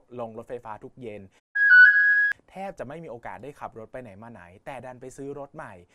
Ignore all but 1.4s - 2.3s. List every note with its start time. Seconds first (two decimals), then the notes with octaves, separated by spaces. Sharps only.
1.55 G#6
1.69 F#6
1.85 G#6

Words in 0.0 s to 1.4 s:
ลงรถไฟฟ้าทุกเย็น